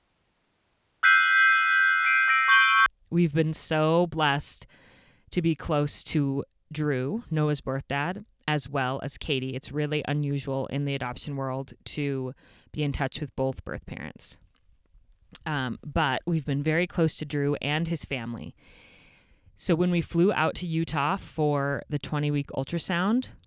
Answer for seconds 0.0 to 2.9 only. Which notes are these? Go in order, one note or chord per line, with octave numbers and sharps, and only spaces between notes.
E6 F#6 G6 B6 C7 D#7
C7
C7 D7 D#7
E6 A#6 D7
C#6 G6 F#7 G7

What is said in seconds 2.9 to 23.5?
We've been so blessed to be close to Drew, Noah's birth dad, as well as Katie. It's really unusual in the adoption world to be in touch with both birth parents. Um, but we've been very close to Drew and his family. So when we flew out to Utah for the 20 week ultrasound,